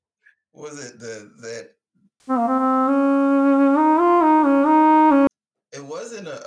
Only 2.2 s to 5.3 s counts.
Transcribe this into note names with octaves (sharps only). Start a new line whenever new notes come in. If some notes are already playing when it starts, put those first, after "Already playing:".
C4
A#3
C4
C4
C#4
D#4
F4
D#4
C#4
D#4
C#4